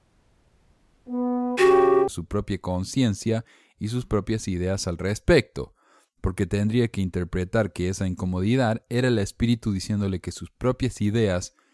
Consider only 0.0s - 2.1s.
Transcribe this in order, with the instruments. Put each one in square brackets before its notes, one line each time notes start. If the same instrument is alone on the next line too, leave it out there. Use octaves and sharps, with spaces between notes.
[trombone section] B3
[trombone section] C#3 G4 [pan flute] F#4